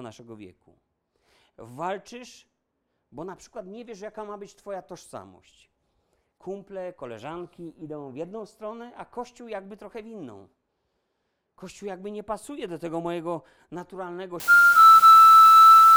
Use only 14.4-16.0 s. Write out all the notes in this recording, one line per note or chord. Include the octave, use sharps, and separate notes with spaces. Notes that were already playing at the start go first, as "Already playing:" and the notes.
F6
E6
E6